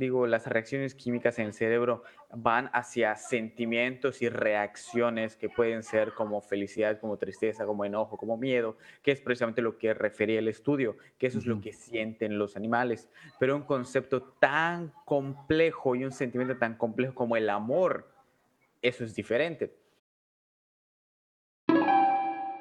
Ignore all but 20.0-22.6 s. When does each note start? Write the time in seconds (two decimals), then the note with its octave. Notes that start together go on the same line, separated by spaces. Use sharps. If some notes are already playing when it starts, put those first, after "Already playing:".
21.69 E4
21.75 C#5
21.82 G#5
21.88 G5